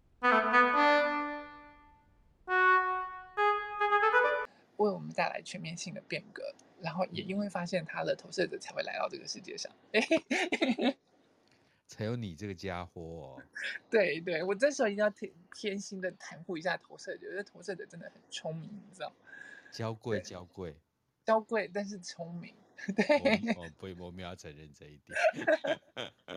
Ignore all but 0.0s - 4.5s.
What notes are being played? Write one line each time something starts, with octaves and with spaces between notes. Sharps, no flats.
B3
A3
B3
D4
F#4
G#4
G#4
G#4
A4
B4
D5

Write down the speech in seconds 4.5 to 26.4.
为我们带来全面性的变革，然后也因为发现他了，投射者才会来到这个世界上。才有你这个家伙哦。对对，我这时候一定要贴贴心的袒护一下投射者，这投射者真的很聪明，你知道吗？娇贵娇贵，娇贵但是聪明。对，我不，我们要承认这一点。